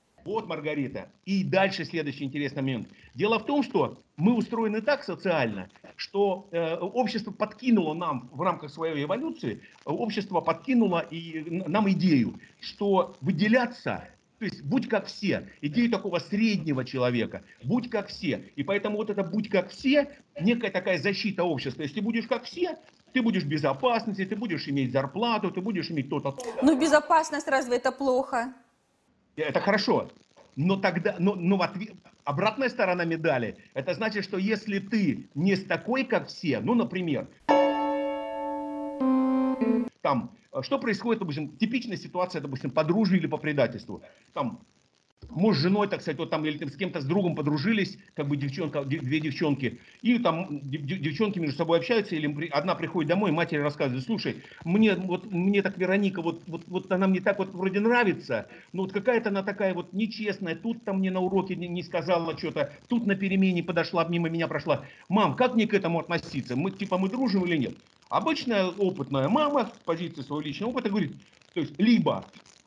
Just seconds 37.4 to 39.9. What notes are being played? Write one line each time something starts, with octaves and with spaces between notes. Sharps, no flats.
D4 C#5 E5 A5
C4
A3 B3